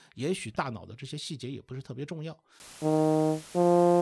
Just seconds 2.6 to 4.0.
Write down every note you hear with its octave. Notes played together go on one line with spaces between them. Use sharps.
D#3
F3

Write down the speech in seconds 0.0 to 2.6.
也许大脑的这些细节也不是特别重要。